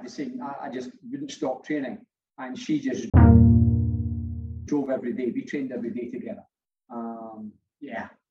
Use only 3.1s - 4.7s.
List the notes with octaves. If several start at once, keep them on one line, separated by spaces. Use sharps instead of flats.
E2 G2 A#2 A#3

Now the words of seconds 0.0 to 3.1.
the same. I, I just wouldn't stop training, and she just